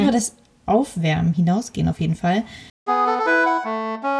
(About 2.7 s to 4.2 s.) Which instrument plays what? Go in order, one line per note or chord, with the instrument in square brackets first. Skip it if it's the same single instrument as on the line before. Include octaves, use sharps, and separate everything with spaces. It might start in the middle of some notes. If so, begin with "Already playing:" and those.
[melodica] B3 G#4
A4
A4
E4 B4
F#5
A3
C#4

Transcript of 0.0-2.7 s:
über das Aufwärmen hinausgehen auf jeden Fall.